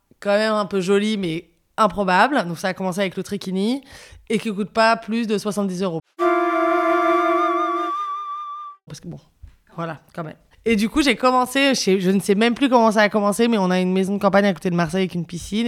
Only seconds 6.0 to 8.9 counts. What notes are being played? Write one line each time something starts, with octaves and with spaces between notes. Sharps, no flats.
E4 F4 D6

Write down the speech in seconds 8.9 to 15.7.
Parce que bon, voilà, quand même. Et du coup, j'ai commencé, je, je ne sais même plus comment ça a commencé, mais on a une maison de campagne à côté de Marseille avec une piscine.